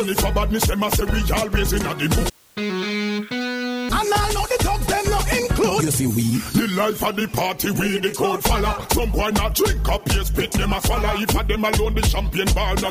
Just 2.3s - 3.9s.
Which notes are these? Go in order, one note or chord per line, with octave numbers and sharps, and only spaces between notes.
G#3
F#3
G#3
B3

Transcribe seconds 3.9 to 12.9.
And I know the talk include. You see we The life of the party we the code follow Some boy not drink up yes spit them a swallow If a them alone the champagne ball no